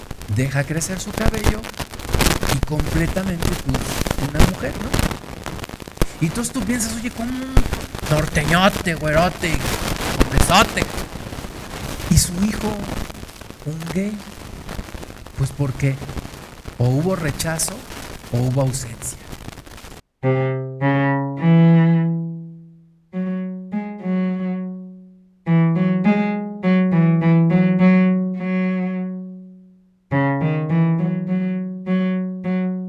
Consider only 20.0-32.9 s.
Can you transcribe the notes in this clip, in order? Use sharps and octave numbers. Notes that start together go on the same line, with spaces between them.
C3
C#3
E3
F#3
G#3
F#3
E3
F#3
G#3
F#3
E3
E3
F#3
F#3
F#3
C#3
D#3
E3
F#3
F#3
F#3
F#3